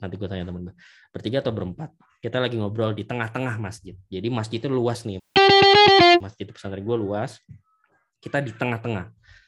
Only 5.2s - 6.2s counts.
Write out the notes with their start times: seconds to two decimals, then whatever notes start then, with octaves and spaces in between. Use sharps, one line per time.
5.37 G4
5.50 G4
5.63 G4
5.75 G#4
5.88 G4
6.01 F4